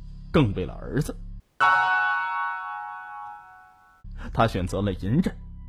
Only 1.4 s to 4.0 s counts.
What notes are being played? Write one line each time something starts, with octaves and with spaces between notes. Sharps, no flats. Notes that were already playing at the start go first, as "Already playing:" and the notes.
F#5 G#5 A#5 C#6 E6 F#6